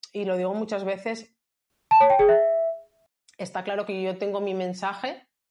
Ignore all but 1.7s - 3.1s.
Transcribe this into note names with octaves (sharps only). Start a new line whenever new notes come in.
A5
C#5
G5
G#4
E5